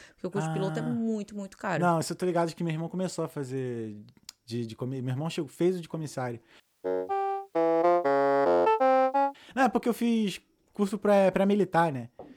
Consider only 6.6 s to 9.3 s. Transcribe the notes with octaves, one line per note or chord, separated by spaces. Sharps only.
F#2
G4
E3
F3
C#3
F2
A4
C4
C#4